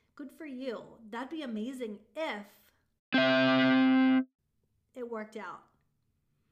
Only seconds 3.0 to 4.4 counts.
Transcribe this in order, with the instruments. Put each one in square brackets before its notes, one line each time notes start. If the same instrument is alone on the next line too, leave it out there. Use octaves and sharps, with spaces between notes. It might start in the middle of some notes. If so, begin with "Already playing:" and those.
[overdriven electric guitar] C4 E5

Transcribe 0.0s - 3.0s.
good for you. That'd be amazing if